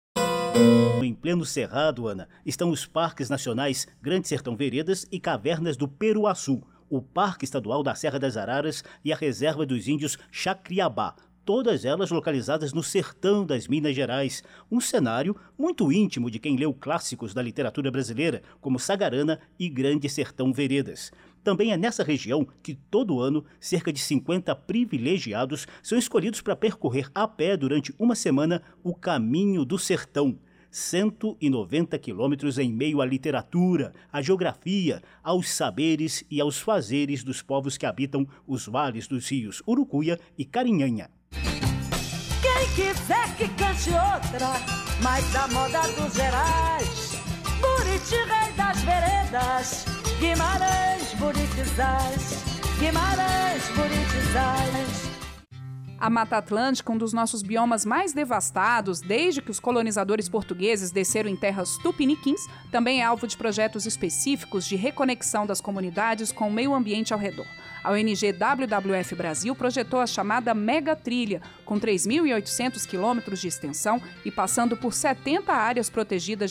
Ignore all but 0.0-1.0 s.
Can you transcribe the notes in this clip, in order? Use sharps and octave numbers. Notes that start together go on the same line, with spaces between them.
F3 B4
A#2 B4